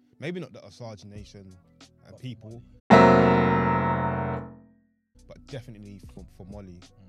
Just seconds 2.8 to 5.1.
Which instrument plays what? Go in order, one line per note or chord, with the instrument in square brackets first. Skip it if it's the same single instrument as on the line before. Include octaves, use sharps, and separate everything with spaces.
[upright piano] F1 F#3 A#3 C4 E5 A#5